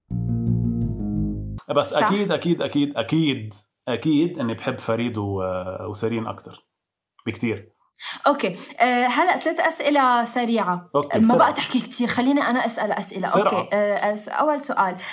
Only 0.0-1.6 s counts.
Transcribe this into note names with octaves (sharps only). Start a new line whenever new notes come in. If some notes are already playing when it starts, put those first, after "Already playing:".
A#1
A#2
A#1
A#2
G#1
G#2
G#1